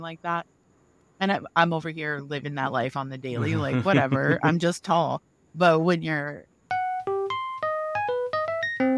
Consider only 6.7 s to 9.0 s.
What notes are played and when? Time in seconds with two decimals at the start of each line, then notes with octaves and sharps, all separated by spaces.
6.71 F#5
7.07 G4
7.30 C6
7.63 D#5
7.95 G#5
8.09 B4
8.33 D#5
8.48 E5
8.63 A#6
8.80 C4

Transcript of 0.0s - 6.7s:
like that. And I'm, I'm over here living that life on the daily, like whatever. I'm just tall. But when you're,